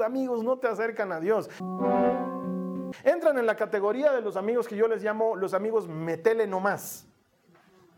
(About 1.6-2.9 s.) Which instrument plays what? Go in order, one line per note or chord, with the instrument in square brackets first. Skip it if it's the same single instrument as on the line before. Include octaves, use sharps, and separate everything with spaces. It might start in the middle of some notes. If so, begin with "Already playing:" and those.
Already playing: [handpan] F#3 F#4
[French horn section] G3 B3 [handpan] C4
[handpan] C5
F#3
C4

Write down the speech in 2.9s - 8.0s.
Entran en la categoría de los amigos que yo les llamo los amigos metele nomás.